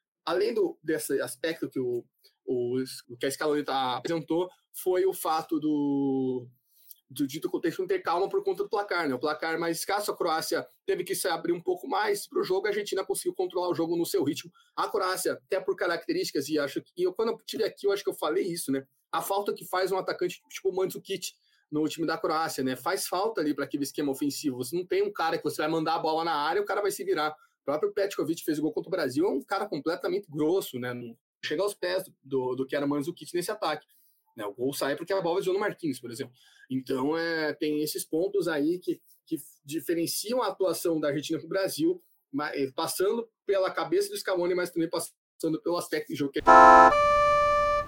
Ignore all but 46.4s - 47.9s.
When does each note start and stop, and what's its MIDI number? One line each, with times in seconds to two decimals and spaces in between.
46.47 46.88 60
46.47 46.88 64
46.47 46.88 65
46.47 46.88 69
46.91 47.79 74